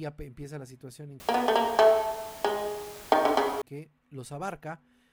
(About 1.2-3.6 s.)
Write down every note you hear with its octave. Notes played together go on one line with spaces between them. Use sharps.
A#3
B3
A3
A#3
A3
G#3
D#3
D3
C#3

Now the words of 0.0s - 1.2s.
empieza la situación en